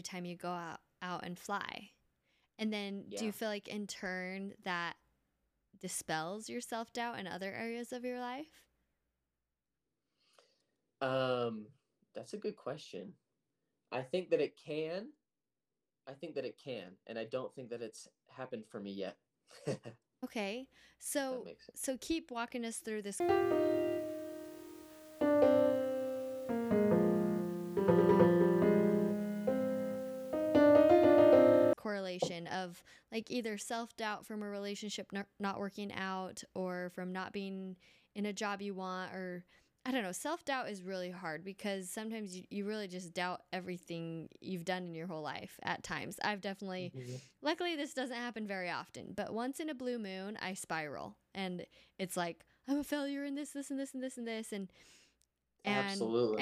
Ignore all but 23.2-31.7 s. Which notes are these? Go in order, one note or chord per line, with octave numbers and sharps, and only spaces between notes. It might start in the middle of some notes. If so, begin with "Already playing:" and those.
Already playing: F4
G4
D#4
D4
C4
A#3
G#3
F3
G3
F3
G3
G3
F3
G3
G#3
C4
D#4
D4
D#4
F4
D4
D#4
C4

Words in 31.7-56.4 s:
correlation of like either self-doubt from a relationship not, not working out or from not being in a job you want or I don't know, self-doubt is really hard because sometimes you, you really just doubt everything you've done in your whole life at times. I've definitely Mhm. luckily this doesn't happen very often, but once in a blue moon I spiral and it's like I'm a failure in this this and this and this and this and and absolutely